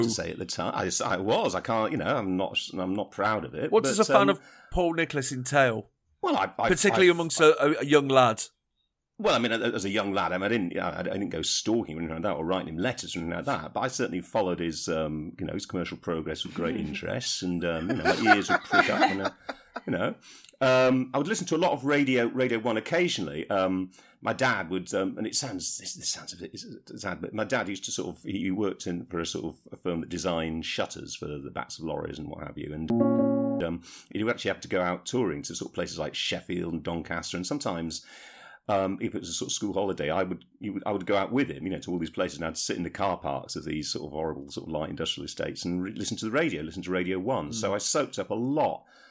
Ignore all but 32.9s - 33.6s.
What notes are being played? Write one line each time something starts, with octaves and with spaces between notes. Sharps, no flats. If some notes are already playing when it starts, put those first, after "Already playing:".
Already playing: A#2
C#4
C#4